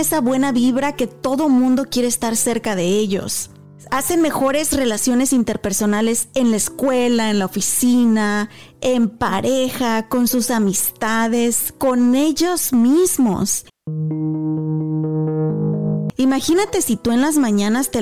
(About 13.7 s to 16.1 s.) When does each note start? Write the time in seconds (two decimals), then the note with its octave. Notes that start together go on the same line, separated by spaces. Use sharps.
13.87 D#3
14.11 D#4
14.34 D#4
14.57 D#3
14.80 D#4
15.03 D#3
15.27 D#3
15.50 G#3
15.73 G#3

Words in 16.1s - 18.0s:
Imagínate si tú en las mañanas te